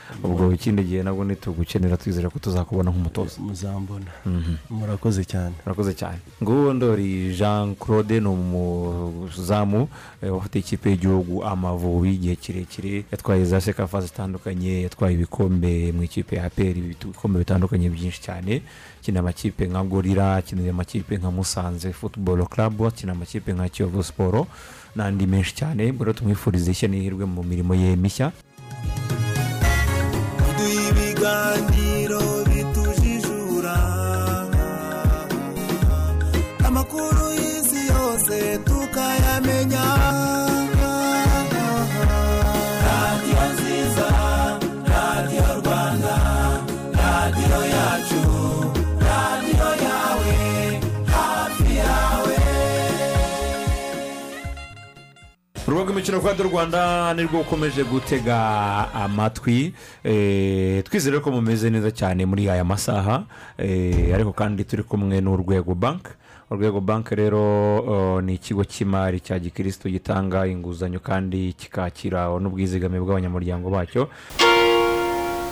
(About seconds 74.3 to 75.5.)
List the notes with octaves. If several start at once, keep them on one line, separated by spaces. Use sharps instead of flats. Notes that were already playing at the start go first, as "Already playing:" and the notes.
C#4 F4 A4 A#4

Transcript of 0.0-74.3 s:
ubwo ikindi gihe nabwo nitugukenera twizere ko tuzakubona nk'umutoza. Muzambona. Mhm. murakoze cyane. Murakoze cyane. Nguwo ndori jean claude ni umuzamu eh, ufite ikipe y'igihugu amavubi igihe kirekire. Yatwaye za sekafa zitandukanye yatwaye ibikombe mu ikipe ya aperi ibikombe bitandukanye byinshi cyane. Akina amakipe nka gorira akinira amakipe nka musanze football club akina amakipe nka kiyovu siporo n'andi menshi cyane rero tumwifuriza ishya n'ihirwe mu mirimo ye mishya. Bitujijura. Amakuru y'isi yose tukayamenya. Urubuga rw'imikino rwa rwanda nirwo ukomeje gutega amatwi. Eh, twizere ko mumeze neza cyane muri aya masaha. Eh, ariko kandi turi kumwe n'urwego banki urwego banki rero ni ikigo cy'imari cya gikirisitu gitanga inguzanyo kandi kikakira n'ubwizigame bw'abanyamuryango bacyo.